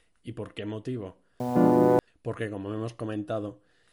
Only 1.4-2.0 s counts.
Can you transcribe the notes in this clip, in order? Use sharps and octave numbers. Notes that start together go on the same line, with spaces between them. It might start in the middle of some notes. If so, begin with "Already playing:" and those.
Already playing: B2
F3 G#3 B3 D4 F4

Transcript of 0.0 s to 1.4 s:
¿Y por qué motivo?